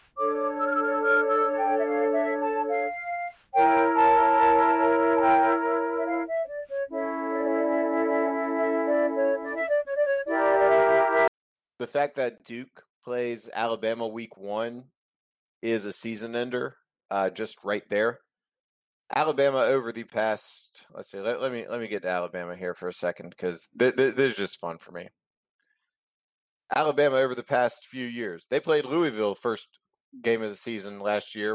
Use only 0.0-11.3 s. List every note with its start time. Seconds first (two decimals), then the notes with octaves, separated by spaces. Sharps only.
0.16 D4 A4 C#5 D6
0.58 E6
0.67 F6
0.75 E6
0.83 F6
0.91 E6
1.01 F6
1.29 E6
1.51 A5
1.57 G5
1.77 E5
1.85 F5
2.13 E5
2.41 A5
2.69 F5
3.53 E4 A#4 C#5 G5
3.95 A5
5.17 A5
5.22 G5
5.97 E5
6.06 F5
6.27 E5
6.43 C#5
6.47 D5
6.69 C#5
6.90 C#4 E4 A4 C#5
7.32 D5
7.44 C#5
7.56 D5
8.58 E5
8.86 D5
9.14 C#5
9.42 D5
9.55 E5
9.68 D5
9.84 C#5
9.95 D5
10.06 C#5
10.26 E4 G4 A#4 D5
10.59 D5
10.69 E5
11.11 E5